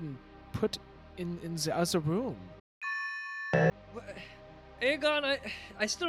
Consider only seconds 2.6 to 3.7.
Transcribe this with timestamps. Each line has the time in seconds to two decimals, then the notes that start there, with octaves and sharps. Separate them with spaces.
2.82 C#6 A6 D#7
3.53 C2 E3 E7